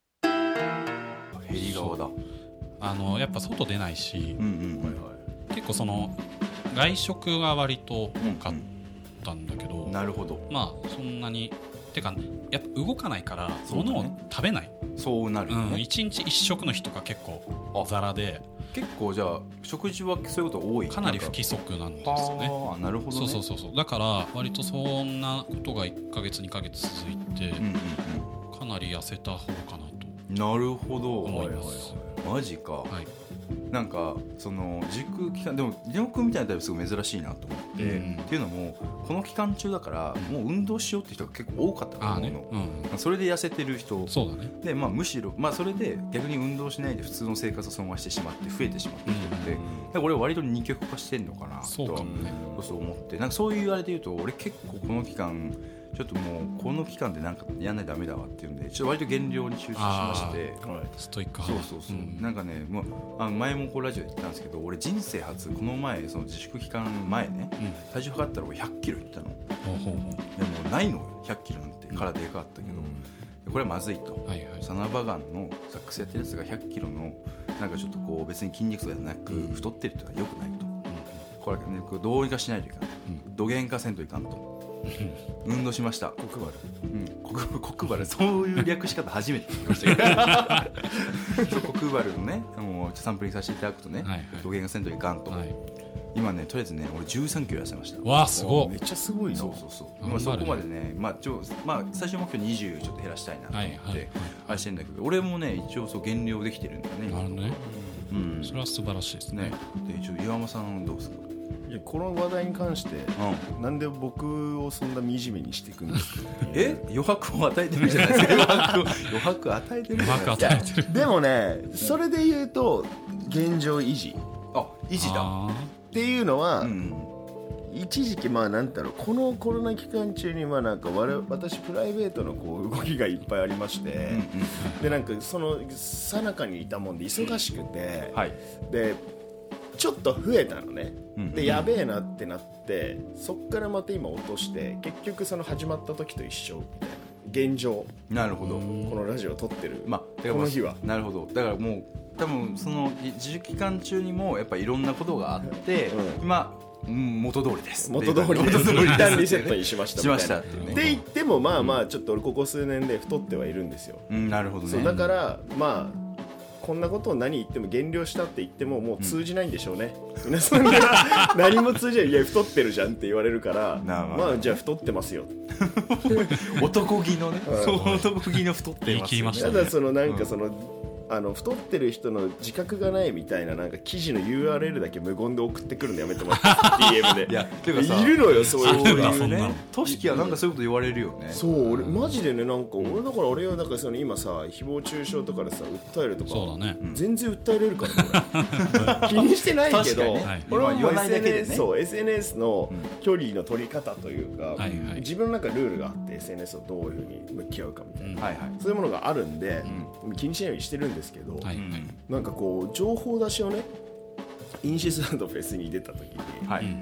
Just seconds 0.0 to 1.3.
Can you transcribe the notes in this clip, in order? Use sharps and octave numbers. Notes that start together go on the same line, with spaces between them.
A2 E4 G4
E3 A#3
A#2